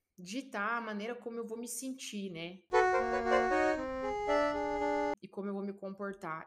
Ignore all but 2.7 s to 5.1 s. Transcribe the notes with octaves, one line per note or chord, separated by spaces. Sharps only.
F#4 A4 B4
A#4 C5
A#3
B4 C#5
F#4
C5 D5
D#4 C#5 D#5
C4
G#4
D4 D5 E5
G#4
D4